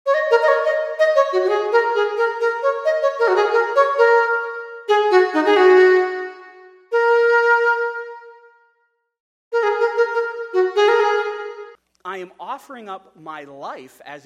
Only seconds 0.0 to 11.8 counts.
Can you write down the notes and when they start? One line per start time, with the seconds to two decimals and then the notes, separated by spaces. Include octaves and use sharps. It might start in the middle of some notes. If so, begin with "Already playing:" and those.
0.06 C#5
0.14 D#5
0.31 A#4
0.43 D#5
0.48 C#5
0.65 D#5
0.99 D#5
1.16 C#5
1.33 F#4
1.44 F#4
1.49 G#4
1.72 A#4
1.95 G#4
2.18 A#4
2.41 A#4
2.63 C#5
2.85 D#5
3.02 C#5
3.19 A#4
3.28 F#4
3.36 G#4
3.53 A#4
3.76 C#5
3.98 A#4
4.88 G#4
5.11 F#4
5.34 D#4
5.46 G#4
5.57 F#4
6.92 A#4
9.52 A#4
9.63 G#4
9.80 A#4
9.97 A#4
10.14 A#4
10.53 F#4
10.76 G#4
10.88 A#4
11.00 G#4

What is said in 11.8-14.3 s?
I am offering up my life as